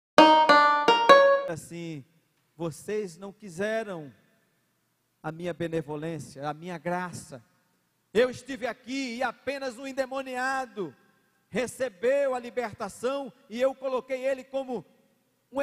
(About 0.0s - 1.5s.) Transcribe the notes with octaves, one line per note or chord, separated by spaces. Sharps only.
D#4
D4
A#4
C#5